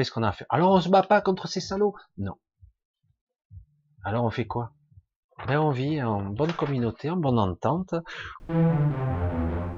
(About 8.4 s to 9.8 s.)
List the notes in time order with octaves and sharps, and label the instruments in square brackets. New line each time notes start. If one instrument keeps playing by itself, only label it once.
[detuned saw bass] E3
D3
C3
F2
E2
F2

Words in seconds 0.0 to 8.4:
ce qu'on a fait. Alors on se bat pas contre ces salauds? Non. Alors on fait quoi? Ben on vit en bonne communauté, en bonne entente,